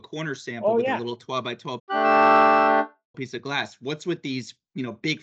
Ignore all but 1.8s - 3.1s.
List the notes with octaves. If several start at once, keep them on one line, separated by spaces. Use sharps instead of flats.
A3 D4 G4 F#6
E6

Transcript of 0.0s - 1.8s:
corner sample Oh, with yeah. a little 12 by 12